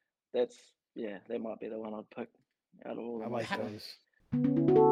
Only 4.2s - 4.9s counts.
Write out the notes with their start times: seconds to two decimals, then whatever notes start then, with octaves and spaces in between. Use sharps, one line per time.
4.32 D3 B3
4.44 C#4
4.57 D3 E4
4.68 F#4
4.76 A4